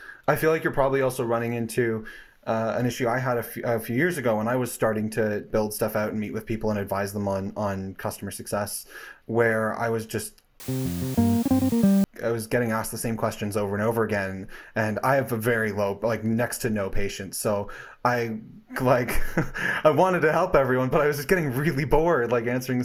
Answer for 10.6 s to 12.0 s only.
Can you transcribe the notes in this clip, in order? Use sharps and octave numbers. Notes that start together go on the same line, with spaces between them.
C3
F2
C3
G2 A#3
C#4
G2 C4
C4
A#3
G3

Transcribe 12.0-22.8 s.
I was getting asked the same questions over and over again, and I have a very low, like next to no patience. So I like I wanted to help everyone, but I was just getting really bored, like answering the